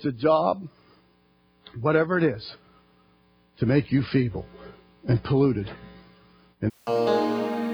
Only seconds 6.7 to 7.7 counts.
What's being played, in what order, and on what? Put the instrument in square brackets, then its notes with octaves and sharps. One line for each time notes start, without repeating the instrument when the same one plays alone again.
[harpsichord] A#2 [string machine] A#3 D#4
[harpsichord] G#3